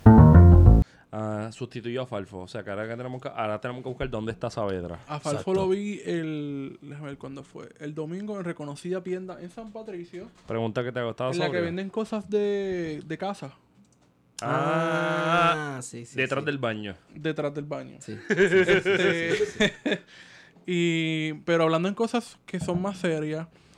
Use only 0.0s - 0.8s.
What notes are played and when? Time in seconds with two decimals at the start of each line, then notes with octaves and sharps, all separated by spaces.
0.06 A2
0.18 D#2
0.34 F2
0.52 F1
0.66 A1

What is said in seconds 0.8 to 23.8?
Ah, sustituyó a Falfo. O sea que ahora, que tenemos, que ahora tenemos que buscar dónde está Saavedra. A Falfo Exacto. lo vi el. Déjame ver cuándo fue. El domingo en reconocida tienda en San Patricio. Pregunta que te hago. ¿Estaba en la que venden cosas de, de casa. Ah, sí, sí. detrás sí. del baño. Detrás del baño. Sí. Este, y, pero hablando en cosas que son más serias,